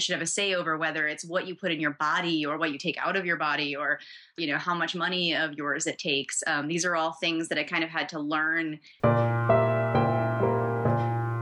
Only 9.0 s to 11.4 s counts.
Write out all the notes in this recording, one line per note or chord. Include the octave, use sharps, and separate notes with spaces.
A#2 D5
G3 A#3 E5
A#2 G5
G3 A#3
A#2